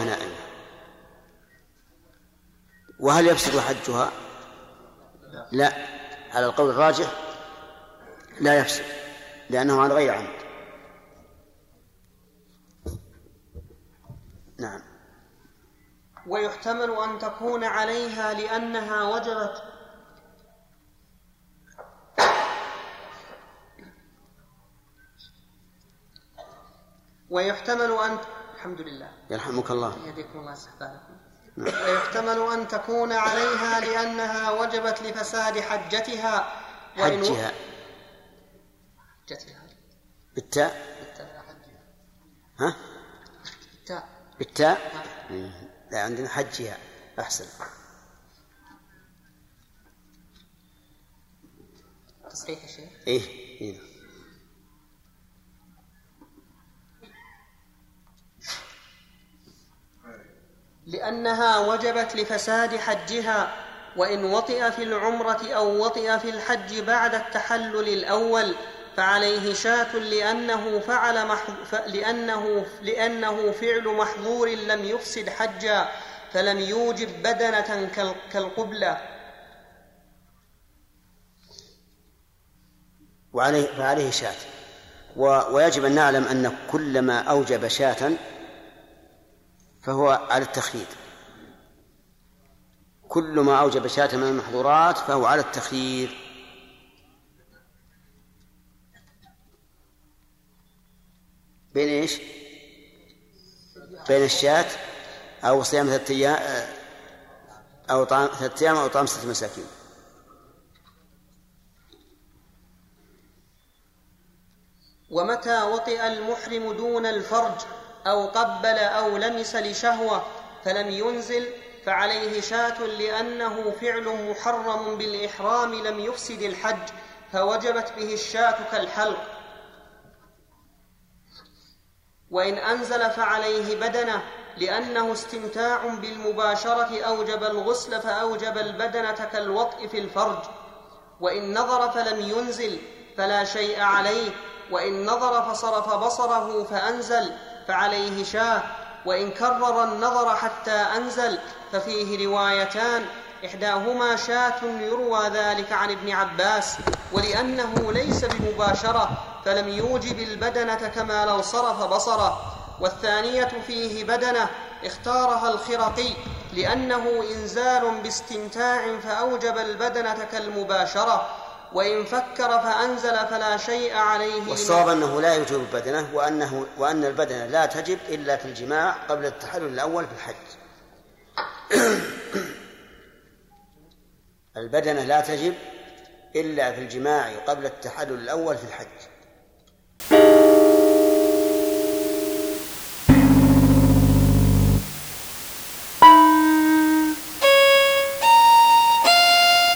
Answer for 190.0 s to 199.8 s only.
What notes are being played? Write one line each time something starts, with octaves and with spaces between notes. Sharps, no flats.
D#4 E4 G4 G#4 D#5 F5
G1 C4 C#4
D#4 B5
C#5
A#5
F5